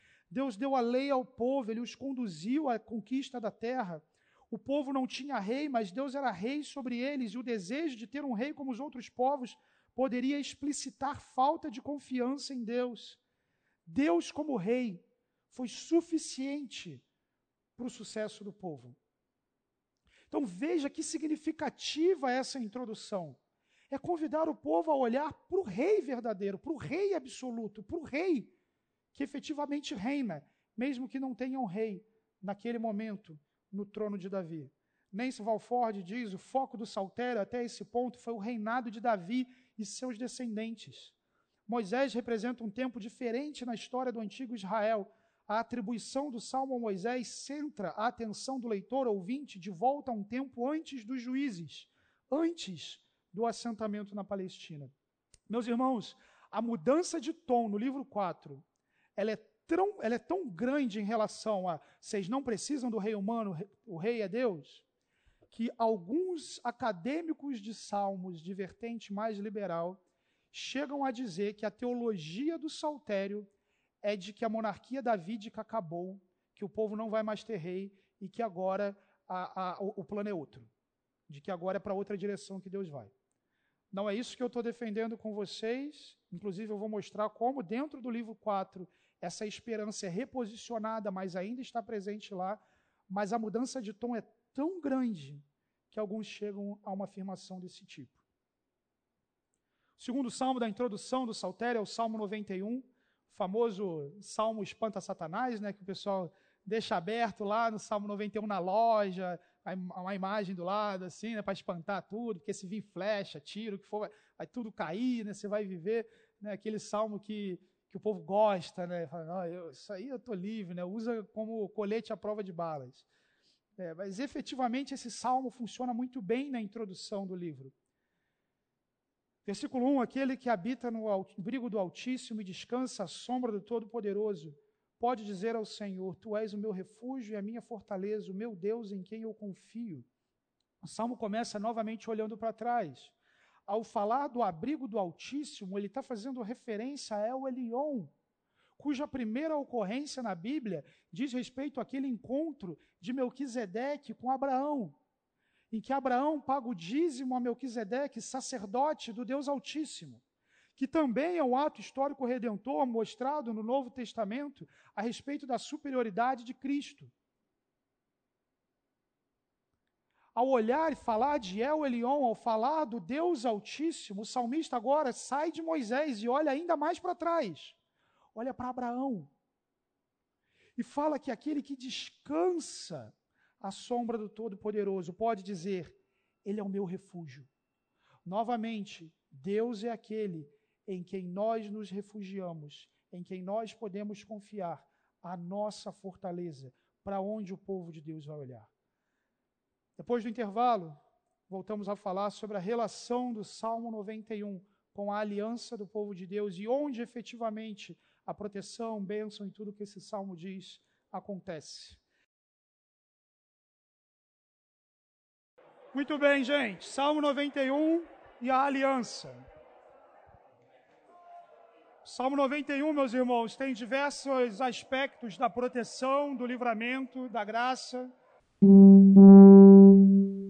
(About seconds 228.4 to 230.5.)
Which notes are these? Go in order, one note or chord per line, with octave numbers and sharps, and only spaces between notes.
G3
G3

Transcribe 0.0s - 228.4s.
Deus deu a lei ao povo, ele os conduziu à conquista da terra. O povo não tinha rei, mas Deus era rei sobre eles, e o desejo de ter um rei como os outros povos poderia explicitar falta de confiança em Deus. Deus, como rei, foi suficiente para o sucesso do povo. Então veja que significativa essa introdução. É convidar o povo a olhar para o rei verdadeiro, para o rei absoluto, para o rei que efetivamente reina, mesmo que não tenha um rei naquele momento no trono de Davi. Nancy Valford diz: o foco do saltério até esse ponto foi o reinado de Davi e seus descendentes. Moisés representa um tempo diferente na história do antigo Israel. A atribuição do salmo a Moisés centra a atenção do leitor ouvinte de volta a um tempo antes dos juízes, antes do assentamento na Palestina. Meus irmãos, a mudança de tom no livro 4, ela é tão, ela é tão grande em relação a vocês não precisam do rei humano, o rei é Deus, que alguns acadêmicos de salmos de vertente mais liberal chegam a dizer que a teologia do saltério é de que a monarquia davídica acabou, que o povo não vai mais ter rei e que agora a, a, o, o plano é outro, de que agora é para outra direção que Deus vai. Não é isso que eu estou defendendo com vocês. Inclusive, eu vou mostrar como, dentro do livro 4, essa esperança é reposicionada, mas ainda está presente lá. Mas a mudança de tom é tão grande que alguns chegam a uma afirmação desse tipo. O segundo salmo da introdução do Saltério é o Salmo 91, o famoso Salmo Espanta Satanás, né, que o pessoal deixa aberto lá no Salmo 91 na loja, uma imagem do lado, assim, né, para espantar tudo, porque se vir flecha, tiro, que for, vai, tudo cair, né, você vai viver né, aquele salmo que, que o povo gosta, né, fala, eu, isso aí eu estou livre, né, usa como colete à prova de balas. É, mas efetivamente esse salmo funciona muito bem na introdução do livro. Versículo 1: Aquele que habita no abrigo do Altíssimo e descansa à sombra do Todo-Poderoso, pode dizer ao Senhor: Tu és o meu refúgio e a minha fortaleza, o meu Deus em quem eu confio. O salmo começa novamente olhando para trás. Ao falar do abrigo do Altíssimo, ele está fazendo referência a El Elion, cuja primeira ocorrência na Bíblia diz respeito àquele encontro de Melquisedeque com Abraão, em que Abraão paga o dízimo a Melquisedeque, sacerdote do Deus Altíssimo que também é um ato histórico redentor mostrado no Novo Testamento a respeito da superioridade de Cristo. Ao olhar e falar de El Elion, ao falar do Deus Altíssimo, o salmista agora sai de Moisés e olha ainda mais para trás. Olha para Abraão. E fala que aquele que descansa à sombra do Todo-Poderoso pode dizer: Ele é o meu refúgio. Novamente, Deus é aquele em quem nós nos refugiamos, em quem nós podemos confiar, a nossa fortaleza, para onde o povo de Deus vai olhar. Depois do intervalo, voltamos a falar sobre a relação do Salmo 91 com a aliança do povo de Deus e onde efetivamente a proteção, bênção e tudo que esse salmo diz acontece. Muito bem, gente. Salmo 91 e a aliança. Salmo 91, meus irmãos, tem diversos aspectos da proteção, do livramento, da graça,